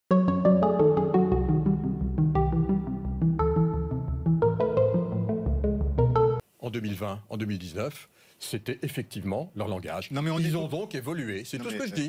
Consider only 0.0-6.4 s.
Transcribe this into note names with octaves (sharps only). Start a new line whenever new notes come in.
F#3 C#5
F#2 C#5
F#3 D5
A3 G#4
D#3 A4
F#2 G#4
F#3 F#4
C2 F#4
D#3
G3
C3
C2
D#3
C2 G4
E3
G3
C3
C2
E3
D2 A4
E3
D2
C3
D2
E3
A2 A#4
A3 B4
A2 C5
F3
A2
A3
C#2
G#3
C#2
B2 A#4
A4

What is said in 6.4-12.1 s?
en 2020, en 2019, c'était effectivement leur langage. Non, mais on Ils est- ont donc évolué. C'est tout ce que je dis.